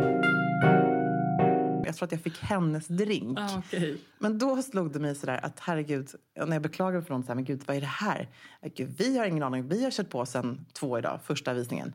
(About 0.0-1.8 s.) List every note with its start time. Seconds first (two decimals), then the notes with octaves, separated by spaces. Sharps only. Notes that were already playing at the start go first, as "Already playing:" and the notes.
Already playing: C3 D#3 F#3 F5
0.23 F5
0.61 C3 D#3 F#3 F#5
1.39 C3 D#3 F#3